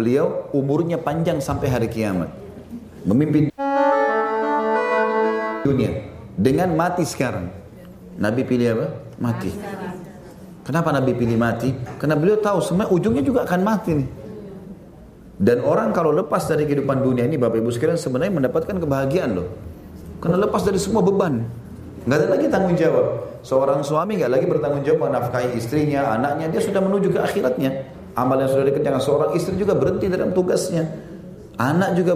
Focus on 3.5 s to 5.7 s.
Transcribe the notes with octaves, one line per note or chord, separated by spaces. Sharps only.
C#4
D4
A4
A3
A3
D4
A3
B4
A3
A3
E4
A3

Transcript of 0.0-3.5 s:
beliau, umurnya panjang sampai hari kiamat. Memimpin